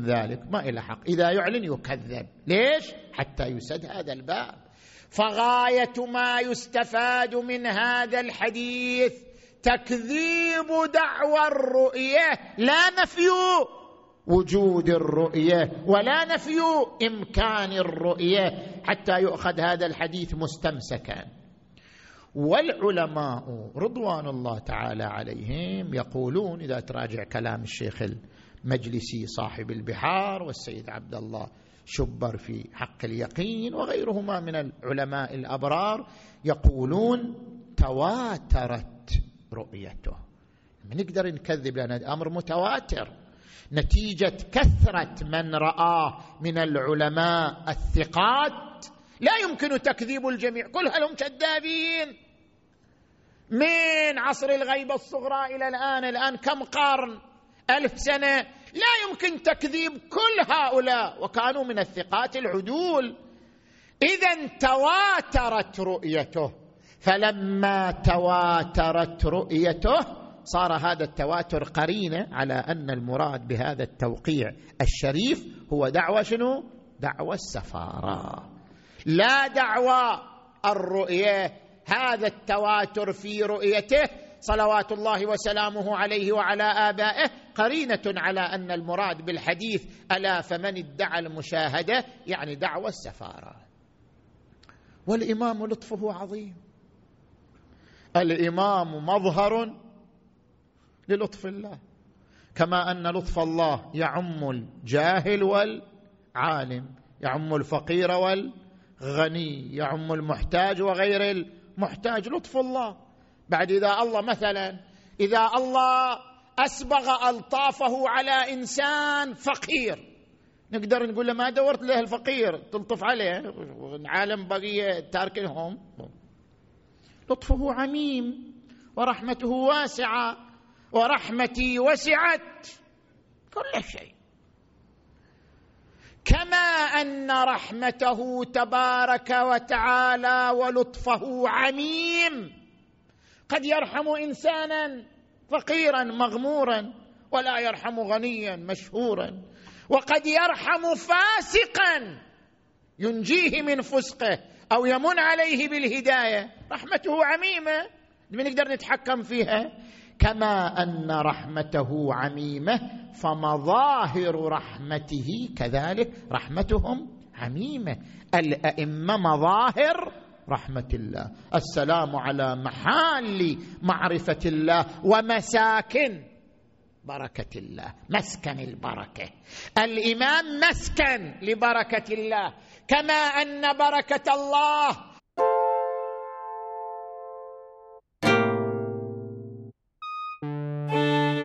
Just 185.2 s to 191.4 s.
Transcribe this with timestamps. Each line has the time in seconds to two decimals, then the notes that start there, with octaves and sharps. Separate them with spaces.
185.37 A4 C5 F5
188.23 A2 C3 A#3 G4
190.02 D#6
190.42 D3
190.88 D4 A4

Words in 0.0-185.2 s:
ذلك. ما إلى حق. إذا يعلن يكذب. ليش؟ حتى يسد هذا الباب. فغاية ما يستفاد من هذا الحديث تكذيب دعوى الرؤية. لا نفي. وجود الرؤية ولا نفي إمكان الرؤية حتى يؤخذ هذا الحديث مستمسكا. والعلماء رضوان الله تعالى عليهم يقولون إذا تراجع كلام الشيخ المجلسي صاحب البحار والسيد عبد الله شبر في حق اليقين وغيرهما من العلماء الأبرار يقولون تواترت رؤيته. نقدر نكذب لأن هذا أمر متواتر. نتيجة كثرة من راه من العلماء الثقات. لا يمكن تكذيب الجميع. كلهم كذابين؟ من عصر الغيبه الصغرى إلى الآن؟ الآن كم قرن؟ ألف سنة. لا يمكن تكذيب كل هؤلاء وكانوا من الثقات العدول. إذا تواترت رؤيته. فلما تواترت رؤيته صار هذا التواتر قرينة على أن المراد بهذا التوقيع الشريف هو دعوة شنو؟ دعوة السفارة. لا دعوى الرؤية. هذا التواتر في رؤيته صلوات الله وسلامه عليه وعلى آبائه قرينة على أن المراد بالحديث ألا فمن ادعى المشاهدة؟ يعني دعوى السفارة. والإمام لطفه عظيم. الإمام مظهر للطف الله. كما أن لطف الله يعم الجاهل والعالم يعم الفقير والغني يعم المحتاج وغير المحتاج. لطف الله. بعد إذا الله مثلا إذا الله أسبغ ألطافه على إنسان فقير. نقدر نقول له ما دورت له الفقير تلطف عليه العالم بقية تاركهم لطفه عميم ورحمته واسعة. ورحمتي وسعت. كل شيء. كما أن رحمته تبارك وتعالى ولطفه عميم. قد يرحم إنسانا فقيرا مغمورا ولا يرحم غنيا مشهورا. وقد يرحم فاسقا ينجيه من فسقه أو يمن عليه بالهداية. رحمته عميمة. نقدر نتحكم فيها؟ كما أن رحمته عميمة فمظاهر رحمته كذلك رحمتهم عميمة. الأئمة مظاهر رحمة الله. السلام على محال معرفة الله ومساكن بركة الله. مسكن البركة. الإمام مسكن لبركة الله. كما أن بركة الله